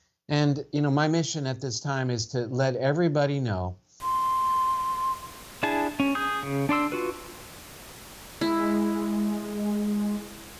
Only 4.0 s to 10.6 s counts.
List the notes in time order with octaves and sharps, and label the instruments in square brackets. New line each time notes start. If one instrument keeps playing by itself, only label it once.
[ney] C6
[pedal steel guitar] D4 E4 G#4 A5
C#4
G#4 D#6 G6
C#3
D4 D5 C6 E6
F4 F#4 B4
[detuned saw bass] G#3 [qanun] E4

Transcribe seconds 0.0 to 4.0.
And you know, my mission at this time is to let everybody know